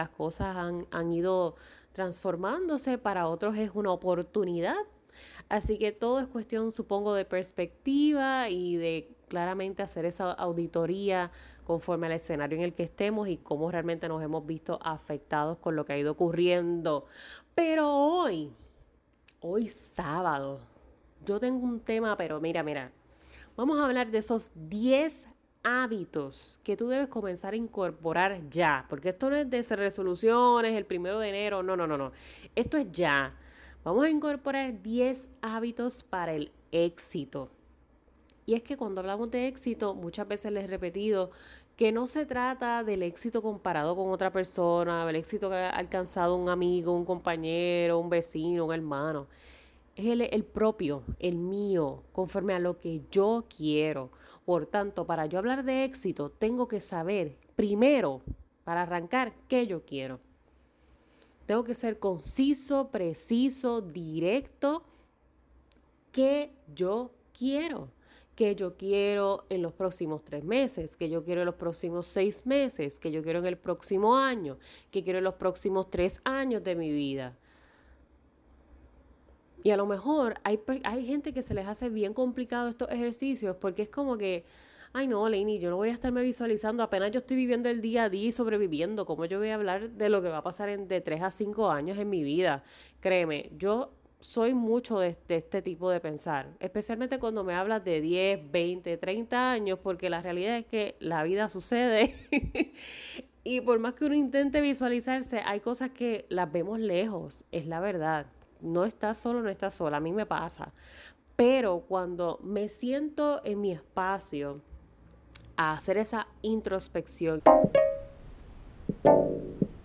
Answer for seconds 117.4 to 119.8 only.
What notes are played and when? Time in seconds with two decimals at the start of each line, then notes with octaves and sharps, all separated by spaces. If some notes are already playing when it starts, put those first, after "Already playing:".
117.46 C4 C#4 D#4 F4
117.75 C#5 D#5
119.05 G#1 F#2 D4 F#5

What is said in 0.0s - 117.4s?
las cosas han, han ido transformándose. Para otros es una oportunidad. Así que todo es cuestión, supongo, de perspectiva y de claramente hacer esa auditoría conforme al escenario en el que estemos y cómo realmente nos hemos visto afectados con lo que ha ido ocurriendo. Pero hoy, hoy sábado, yo tengo un tema, pero mira, mira, Vamos a hablar de esos 10 hábitos que tú debes comenzar a incorporar ya, porque esto no es de resoluciones el primero de enero, no, no, no, no. Esto es ya. Vamos a incorporar 10 hábitos para el éxito. Y es que cuando hablamos de éxito, muchas veces les he repetido que no se trata del éxito comparado con otra persona, del éxito que ha alcanzado un amigo, un compañero, un vecino, un hermano es el, propio, el mío, conforme a lo que yo quiero. Por tanto, para yo hablar de éxito, tengo que saber primero, para arrancar, qué yo quiero. Tengo que ser conciso, preciso, directo, qué yo quiero. Qué yo quiero en los próximos tres meses, qué yo quiero en los próximos seis meses, qué yo quiero en el próximo año, qué quiero en los próximos tres años de mi vida. Y a lo mejor hay, hay gente que se les hace bien complicado estos ejercicios porque es como que, ay no, Lainey, yo no voy a estarme visualizando, apenas yo estoy viviendo el día a día y sobreviviendo, ¿cómo yo voy a hablar de lo que va a pasar en, de 3 a 5 años en mi vida? Créeme, yo soy mucho de, este tipo de pensar, especialmente cuando me hablas de 10, 20, 30 años, porque la realidad es que la vida sucede. Y por más que uno intente visualizarse, hay cosas que las vemos lejos, es la verdad no estás solo, no estás sola, a mí me pasa. Pero cuando me siento en mi espacio a hacer esa introspección